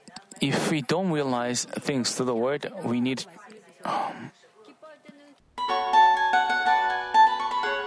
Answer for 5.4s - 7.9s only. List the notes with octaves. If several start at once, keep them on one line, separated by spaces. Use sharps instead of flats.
B5
F#4 A4 C#5 C#6
A5
G#5
F#5
F#5
F#4 B4 D5 A5
G#5
A5
B5
C#6
B5
G#4 C#5 F#5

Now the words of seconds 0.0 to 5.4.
if we don't realize things through the word, we need. Um,